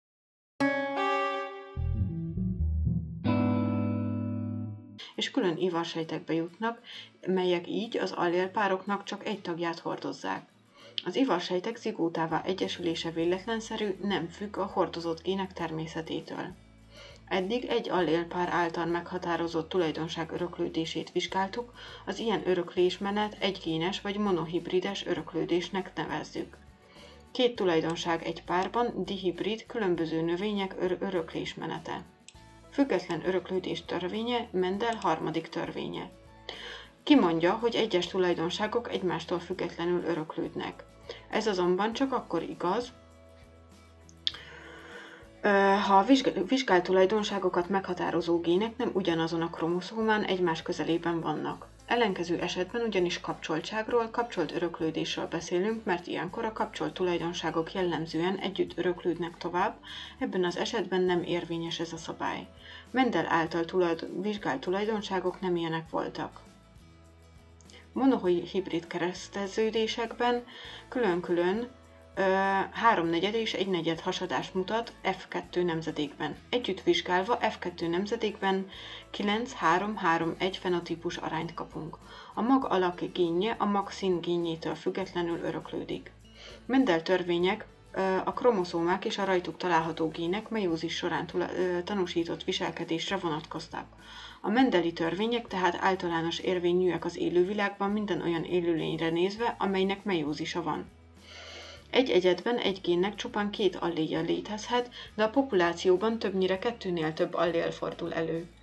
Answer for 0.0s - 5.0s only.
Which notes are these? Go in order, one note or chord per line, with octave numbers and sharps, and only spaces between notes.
C#4
G4 C#5
E1
F#2 A2
E3
A1 F#3
D#2
A#2 E3 F#3
G#2 B3 D4 E4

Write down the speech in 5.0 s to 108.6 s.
és külön ivarsejtekbe jutnak, melyek így az allélpároknak csak egy tagját hordozzák. Az ivarsejtek zigótává egyesülése véletlenszerű, nem függ a hordozott gének természetétől. Eddig egy allélpár által meghatározott tulajdonság öröklődését vizsgáltuk, az ilyen öröklésmenet egygénes vagy monohibrides öröklődésnek nevezzük. Két tulajdonság egy párban, dihibrid, különböző növények ör- öröklésmenete. Független öröklődés törvénye, Mendel harmadik törvénye. Kimondja, hogy egyes tulajdonságok egymástól függetlenül öröklődnek. Ez azonban csak akkor igaz, ha a vizsgált tulajdonságokat meghatározó gének nem ugyanazon a kromoszómán egymás közelében vannak. Ellenkező esetben ugyanis kapcsoltságról, kapcsolt öröklődésről beszélünk, mert ilyenkor a kapcsolt tulajdonságok jellemzően együtt öröklődnek tovább, ebben az esetben nem érvényes ez a szabály. Mendel által tulajdon, vizsgált tulajdonságok nem ilyenek voltak monohibrid kereszteződésekben külön-külön háromnegyed és egy negyed hasadást mutat F2 nemzedékben. Együtt vizsgálva F2 nemzedékben 9-3-3-1 fenotípus arányt kapunk. A mag alak génje a mag szín génjétől függetlenül öröklődik. Mendel törvények a kromoszómák és a rajtuk található gének meiózis során tanúsított viselkedésre vonatkoztak. A Mendeli törvények tehát általános érvényűek az élővilágban minden olyan élőlényre nézve, amelynek meiózisa van. Egy egyedben egy génnek csupán két alléja létezhet, de a populációban többnyire kettőnél több allél fordul elő.